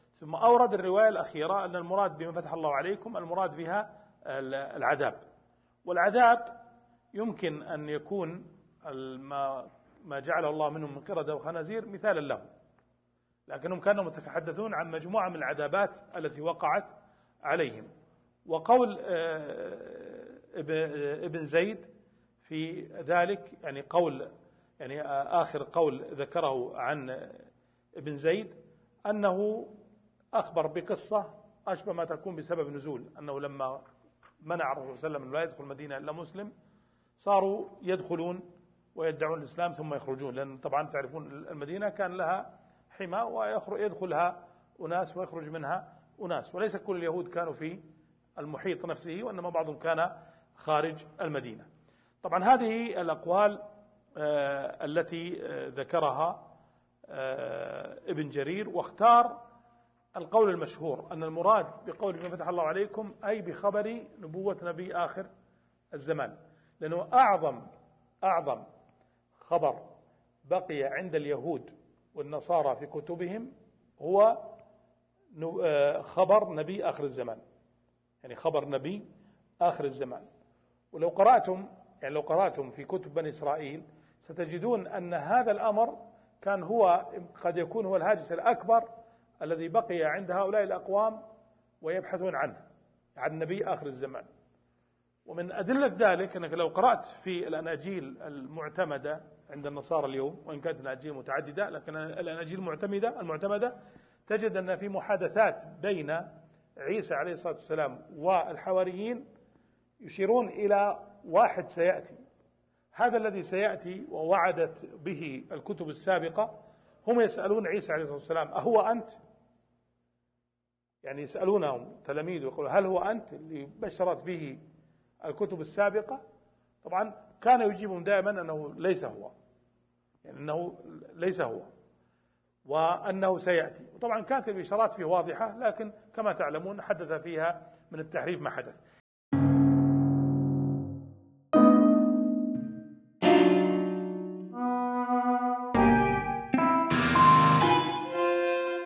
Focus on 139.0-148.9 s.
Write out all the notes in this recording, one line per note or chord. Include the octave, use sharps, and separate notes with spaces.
G2 C#3 C#4
A3 B3 D4 D#4 D#5
F#3 D4 D#4 F4
B3
G1 B2 A#3 G4 G5 G#5
C4 E4
E2 C3 A#3
G#2 D#3 C6
D#4 F4 B4 G#5
F4 C5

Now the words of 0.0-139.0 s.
ثم أورد الرواية الأخيرة أن المراد بما فتح الله عليكم المراد بها العذاب. والعذاب يمكن أن يكون ما جعله الله منهم من قردة وخنازير مثالا له لكنهم كانوا يتحدثون عن مجموعة من العذابات التي وقعت عليهم. وقول آه، إبن زيد في ذلك يعني قول يعني آخر قول ذكره عن ابن زيد أنه أخبر بقصة أشبه ما تكون بسبب نزول أنه لما منع الرسول صلى الله عليه وسلم لا يدخل المدينة إلا مسلم صاروا يدخلون ويدعون الإسلام ثم يخرجون لأن طبعا تعرفون المدينة كان لها حمى ويدخلها أناس ويخرج منها أناس وليس كل اليهود كانوا في المحيط نفسه وإنما بعضهم كان خارج المدينة. طبعا هذه الأقوال التي آه، ذكرها آه، ابن جرير واختار القول المشهور أن المراد بقول ما فتح الله عليكم أي بخبر نبوة نبي آخر الزمان. لأنه أعظم أعظم خبر بقي عند اليهود والنصارى في كتبهم هو خبر نبي آخر الزمان. يعني خبر نبي آخر الزمان. ولو قرأتم يعني لو قرأتم في كتب بني إسرائيل ستجدون أن هذا الأمر كان هو قد يكون هو الهاجس الأكبر الذي بقي عند هؤلاء الأقوام ويبحثون عنه عن نبي آخر الزمان. ومن أدلة ذلك أنك لو قرأت في الأناجيل المعتمدة عند النصارى اليوم وإن كانت الأناجيل متعددة لكن الأناجيل المعتمدة المعتمدة تجد أن في محادثات بين عيسى عليه الصلاة والسلام والحواريين يشيرون إلى واحد سيأتي. هذا الذي سيأتي ووعدت به الكتب السابقة هم يسألون عيسى عليه الصلاة والسلام أهو أنت؟ يعني يسألونهم تلاميذ يقولون هل هو أنت اللي بشرت به الكتب السابقة؟ طبعا كان يجيبهم دائما أنه ليس هو يعني أنه ليس هو وأنه سيأتي. وطبعا كانت الإشارات فيه واضحة لكن كما تعلمون حدث فيها من التحريف ما حدث.